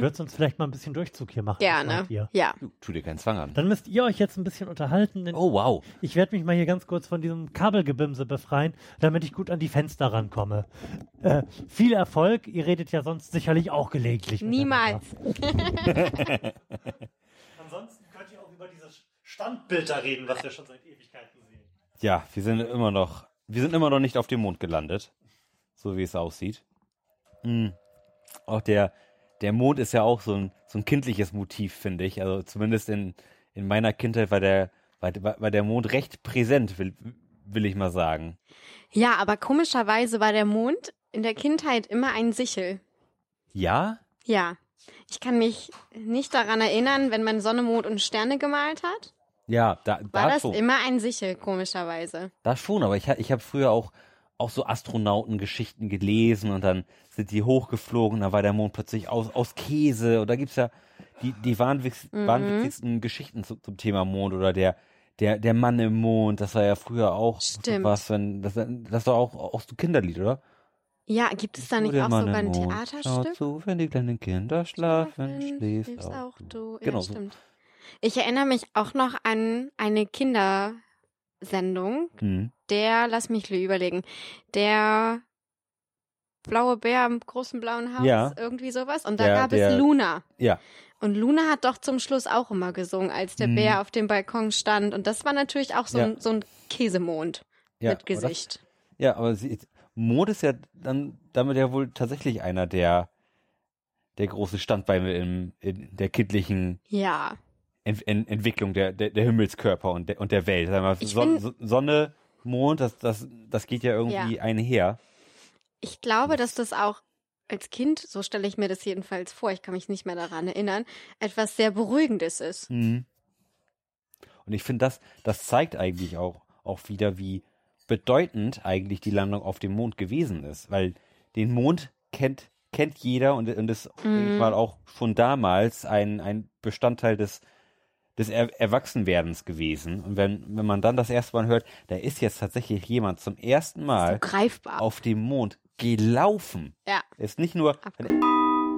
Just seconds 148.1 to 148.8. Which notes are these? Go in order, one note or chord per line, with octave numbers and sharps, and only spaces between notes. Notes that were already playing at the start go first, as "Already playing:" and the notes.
Already playing: B3 D#4 G4
B5 D#6